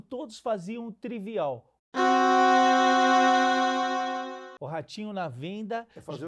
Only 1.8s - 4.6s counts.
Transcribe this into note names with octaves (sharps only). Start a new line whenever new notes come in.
C4 F#4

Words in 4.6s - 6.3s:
o ratinho na venda É fazer